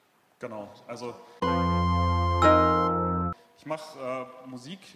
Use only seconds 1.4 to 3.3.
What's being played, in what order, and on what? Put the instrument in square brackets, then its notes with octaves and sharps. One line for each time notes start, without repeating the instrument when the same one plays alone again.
[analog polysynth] F2 F3 [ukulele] B4 [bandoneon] C6
[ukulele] D#4 A#4 G#5 [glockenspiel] E6